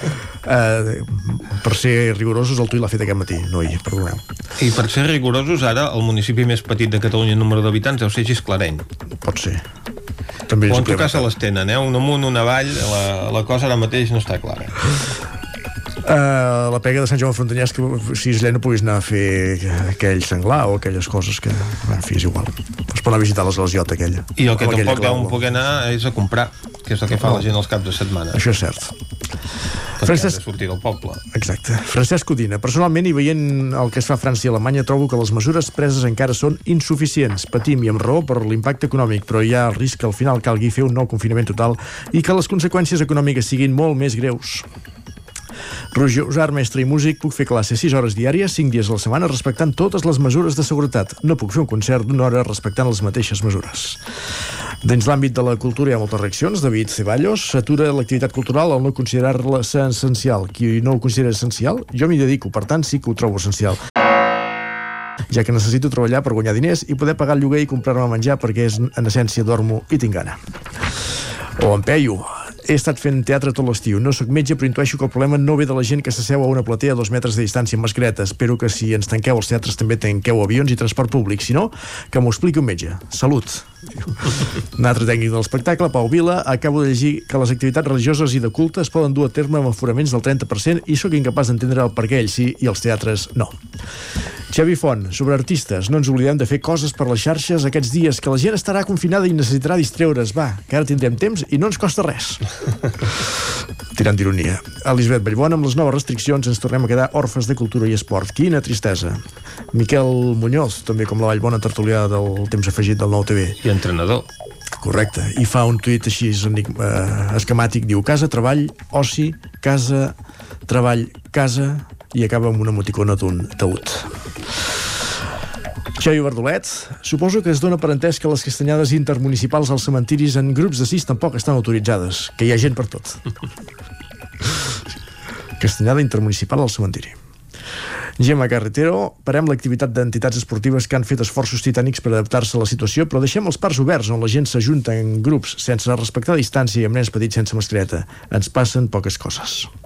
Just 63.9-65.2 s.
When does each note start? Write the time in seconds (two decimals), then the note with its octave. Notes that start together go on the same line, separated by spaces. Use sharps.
63.96 A1 C#5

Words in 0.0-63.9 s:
Uh, per ser rigorosos, el tuit l'ha fet aquest matí, noi, perdoneu. I per ser rigorosos, ara el municipi més petit de Catalunya en número d'habitants deu ser Gisclareny. Pot ser. També o en tot cas se les tenen, eh? Un amunt, una avall, la, la cosa ara mateix no està clara. Uh, la pega de Sant Jaume de Frontanyà és que si és no puguis anar a fer aquell senglar o aquelles coses que, en fi, és igual. Es pot anar a visitar l'esglésiota aquella. I el que tampoc clau. poder anar és a comprar, que és el que fa la gent els caps de setmana. Això és cert. perquè Francesc- sortir del poble. Exacte. Francesc Codina, personalment i veient el que es fa a França i Alemanya trobo que les mesures preses encara són insuficients. Patim i amb raó per l'impacte econòmic, però hi ha el risc que al final calgui fer un nou confinament total i que les conseqüències econòmiques siguin molt més greus. Roger Usar, mestre i músic, puc fer classe 6 hores diàries, 5 dies a la setmana, respectant totes les mesures de seguretat. No puc fer un concert d'una hora respectant les mateixes mesures. Dins l'àmbit de la cultura hi ha moltes reaccions. David Ceballos s'atura l'activitat cultural al no considerar-la essencial. Qui no ho considera essencial, jo m'hi dedico, per tant sí que ho trobo essencial,